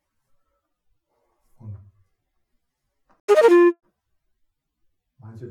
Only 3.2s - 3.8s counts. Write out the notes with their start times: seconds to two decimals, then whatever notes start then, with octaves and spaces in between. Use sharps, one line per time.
3.29 G#4
3.36 D#5
3.43 A#4
3.49 F4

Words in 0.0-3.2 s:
Und